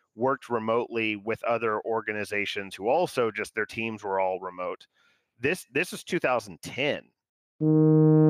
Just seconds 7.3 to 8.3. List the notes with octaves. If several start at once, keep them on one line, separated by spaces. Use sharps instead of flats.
D#3